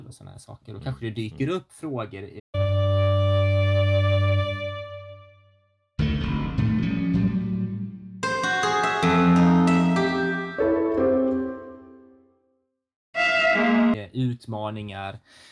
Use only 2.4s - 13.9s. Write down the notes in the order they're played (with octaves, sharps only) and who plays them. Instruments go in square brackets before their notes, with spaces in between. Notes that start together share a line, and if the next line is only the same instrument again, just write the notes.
[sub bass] G2 [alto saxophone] D5
[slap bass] D2 D#3 E3 A3
F1 D2
A2 D#3 A3
F3 G3 C#4
A2 F#3 G3
[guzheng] C5
F#4
G#4
E5
F2
D#4
E5
G4
[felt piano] E4 A4 C#5
C4 G4
[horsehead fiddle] E5 F5
G#3 A#3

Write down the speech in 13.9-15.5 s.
utmaningar,